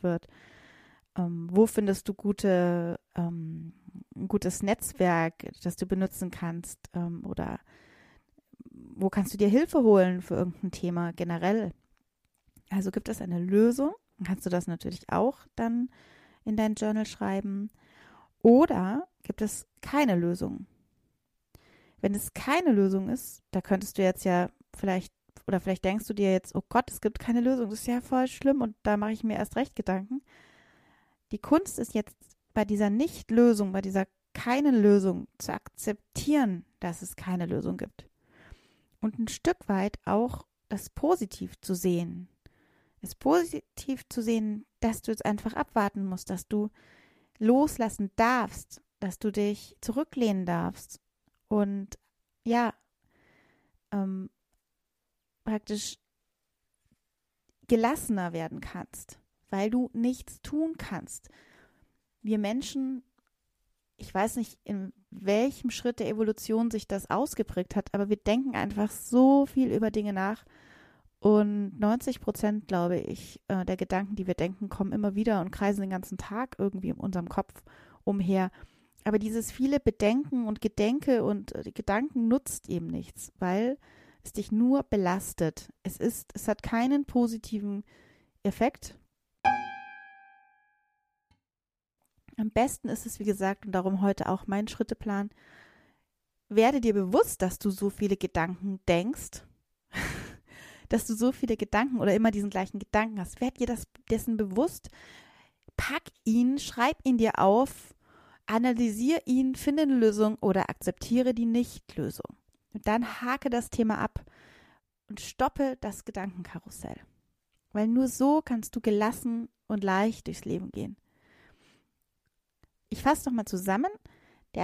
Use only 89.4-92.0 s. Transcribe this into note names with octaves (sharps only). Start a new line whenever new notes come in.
G5 G#5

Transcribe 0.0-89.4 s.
wird. Ähm, wo findest du gute, ähm, ein gutes Netzwerk, das du benutzen kannst? Ähm, oder wo kannst du dir Hilfe holen für irgendein Thema generell? Also gibt es eine Lösung? Kannst du das natürlich auch dann in dein Journal schreiben? Oder gibt es keine Lösung? Wenn es keine Lösung ist, da könntest du jetzt ja vielleicht, oder vielleicht denkst du dir jetzt, oh Gott, es gibt keine Lösung, das ist ja voll schlimm und da mache ich mir erst recht Gedanken. Die Kunst ist jetzt bei dieser Nicht-Lösung, bei dieser keinen Lösung zu akzeptieren, dass es keine Lösung gibt. Und ein Stück weit auch das positiv zu sehen. Es positiv zu sehen, dass du jetzt einfach abwarten musst, dass du loslassen darfst, dass du dich zurücklehnen darfst und ja, ähm, praktisch gelassener werden kannst, weil du nichts tun kannst. Wir Menschen, ich weiß nicht, in welchem Schritt der Evolution sich das ausgeprägt hat, aber wir denken einfach so viel über Dinge nach. Und 90 Prozent, glaube ich, äh, der Gedanken, die wir denken, kommen immer wieder und kreisen den ganzen Tag irgendwie in unserem Kopf umher. Aber dieses viele Bedenken und Gedenke und äh, Gedanken nutzt eben nichts, weil es dich nur belastet. Es ist, es hat keinen positiven Effekt.